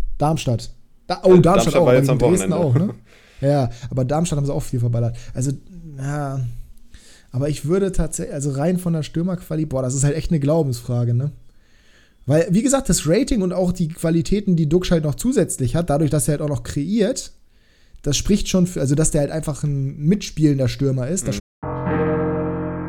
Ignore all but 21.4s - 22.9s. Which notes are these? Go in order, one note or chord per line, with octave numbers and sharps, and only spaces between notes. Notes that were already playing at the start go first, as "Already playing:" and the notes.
F1
F2 D#3